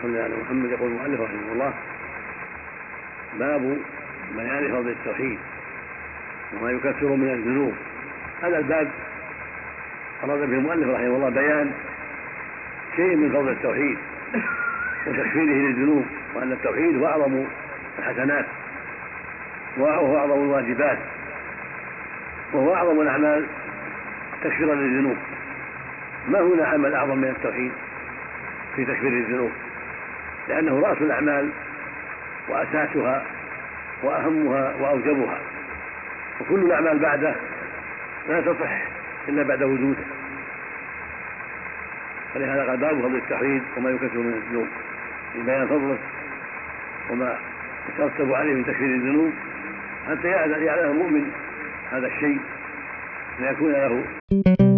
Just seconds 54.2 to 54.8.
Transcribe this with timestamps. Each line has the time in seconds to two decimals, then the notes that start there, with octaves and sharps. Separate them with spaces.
54.31 G3
54.46 F#3
54.59 C3 G3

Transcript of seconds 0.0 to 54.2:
صل على محمد. يقول المؤلف رحمه الله باب بيان فضل التوحيد وما يكفر من الذنوب. هذا الباب أراد به المؤلف رحمه الله بيان شيء من فضل التوحيد وتكفيره للذنوب وأن التوحيد هو أعظم الحسنات. وهو أعظم الواجبات وهو أعظم الأعمال تكفيرا للذنوب. ما هنا عمل أعظم من التوحيد في تكفير الذنوب؟ لأنه رأس الأعمال وأساسها وأهمها وأوجبها. وكل الأعمال بعده لا تصح إلا بعد وجوده ولهذا قال باب فضل التوحيد وما يكفر من الذنوب. لبيان فضله وما يترتب عليه من تكفير الذنوب حتى يعلم المؤمن هذا الشيء ليكون له